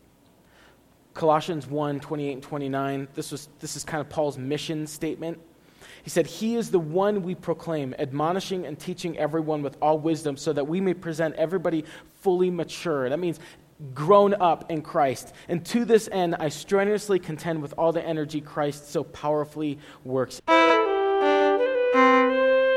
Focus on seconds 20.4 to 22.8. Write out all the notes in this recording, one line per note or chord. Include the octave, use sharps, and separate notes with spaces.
E4 C5
B4
A4
G4
D4
B4
C5
B4
C4
C5